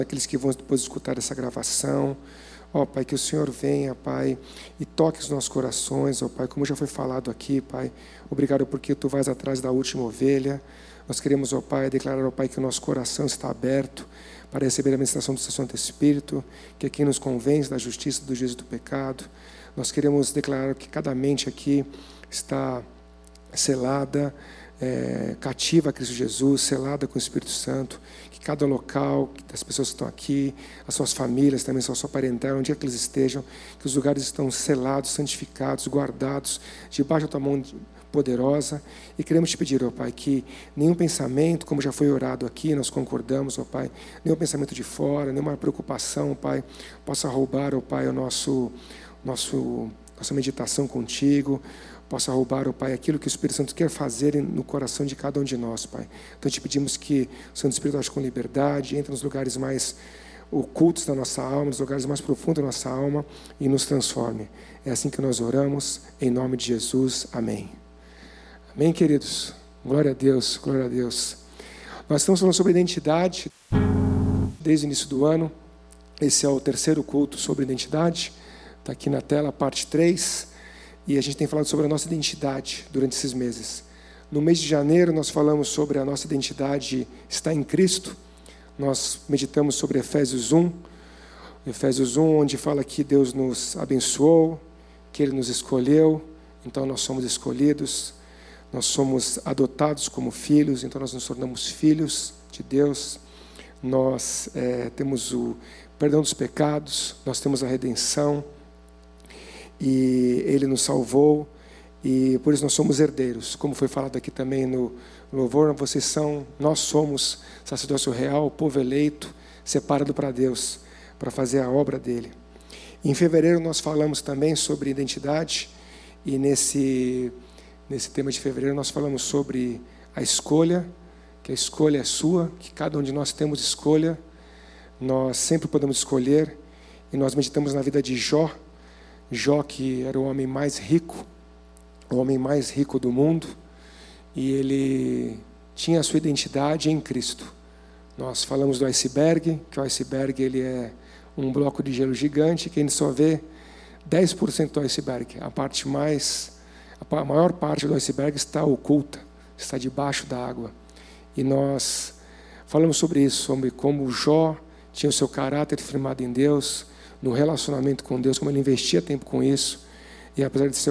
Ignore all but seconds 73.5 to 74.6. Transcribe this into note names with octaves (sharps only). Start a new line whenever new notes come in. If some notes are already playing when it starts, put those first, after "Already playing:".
D1 F#2 C3 G#3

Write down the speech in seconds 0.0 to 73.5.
daqueles que vão depois escutar essa gravação. Ó oh, Pai, que o Senhor venha, Pai, e toque os nossos corações, ó oh, Pai, como já foi falado aqui, Pai. Obrigado porque Tu vais atrás da última ovelha. Nós queremos, ó oh, Pai, declarar, ó Pai, que o nosso coração está aberto para receber a ministração do Seu Santo Espírito, que aqui nos convence da justiça, do juízo do pecado. Nós queremos declarar que cada mente aqui está selada, é, cativa a Cristo Jesus, selada com o Espírito Santo, cada local, das pessoas que estão aqui, as suas famílias, também a sua parentela, onde é que eles estejam, que os lugares estão selados, santificados, guardados, debaixo da tua mão poderosa. E queremos te pedir, ó Pai, que nenhum pensamento, como já foi orado aqui, nós concordamos, ó Pai, nenhum pensamento de fora, nenhuma preocupação, ó Pai, possa roubar, ó Pai, o nosso, nosso, nossa meditação contigo, possa roubar, oh Pai, aquilo que o Espírito Santo quer fazer no coração de cada um de nós, Pai. Então te pedimos que o Santo Espírito age com liberdade, entre nos lugares mais ocultos da nossa alma, nos lugares mais profundos da nossa alma e nos transforme. É assim que nós oramos, em nome de Jesus. Amém. Amém, queridos. Glória a Deus, glória a Deus. Nós estamos falando sobre identidade